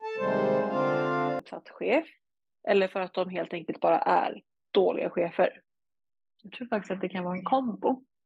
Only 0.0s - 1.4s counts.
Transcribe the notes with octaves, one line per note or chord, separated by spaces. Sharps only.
A4 A5
D#2 C3 G3 G#3 C5
D3 C4 D4 F4 F5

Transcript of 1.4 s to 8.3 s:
uppsatt chef? Eller för att de helt enkelt bara är dåliga chefer? Jag tror faktiskt att det kan vara en kombo.